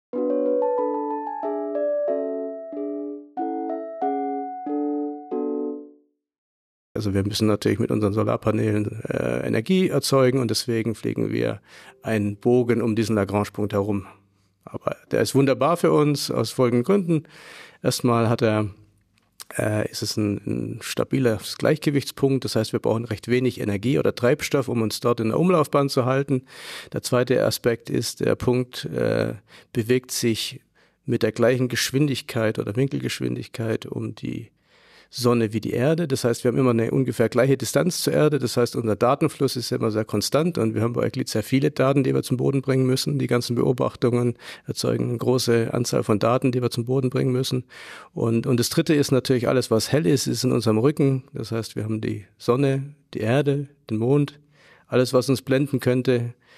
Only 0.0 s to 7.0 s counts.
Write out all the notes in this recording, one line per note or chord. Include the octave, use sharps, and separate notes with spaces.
B3 D4 F#4 B4
C#5
B4
A5
D4 A4 B5
A5
A5
G#5
D4 G#4 E5
D5
C#4 F#4 A4 E5
D4 G#4
C#4 E4 A4 F#5
E5
C#4 G#4 F#5
D4 A4
B3 D4 F#4 A4